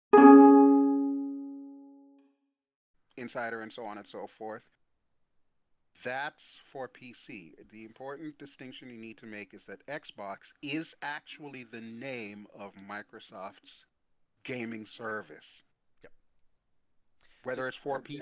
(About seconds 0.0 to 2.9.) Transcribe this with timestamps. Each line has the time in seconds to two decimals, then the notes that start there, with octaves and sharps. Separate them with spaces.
0.13 C#4 G#4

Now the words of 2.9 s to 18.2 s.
Insider and so on and so forth, that's for PC. The important distinction you need to make is that Xbox is actually the name of Microsoft's gaming service. Yep. Whether it's for uh, yeah.